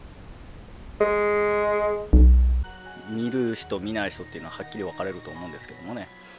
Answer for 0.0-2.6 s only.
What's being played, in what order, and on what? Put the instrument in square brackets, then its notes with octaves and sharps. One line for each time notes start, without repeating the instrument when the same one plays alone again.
[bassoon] G#3
[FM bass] B1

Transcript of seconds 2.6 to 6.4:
う見る人見ない人っていうのははっきり分かれると思うんですけどもね、